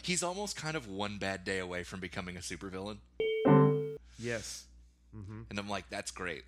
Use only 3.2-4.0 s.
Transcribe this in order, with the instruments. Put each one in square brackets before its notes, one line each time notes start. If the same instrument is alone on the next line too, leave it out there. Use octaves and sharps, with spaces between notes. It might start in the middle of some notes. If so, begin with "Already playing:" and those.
Already playing: [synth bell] A4
[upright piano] D3 G3 C4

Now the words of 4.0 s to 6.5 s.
yes, and I'm like, that's great.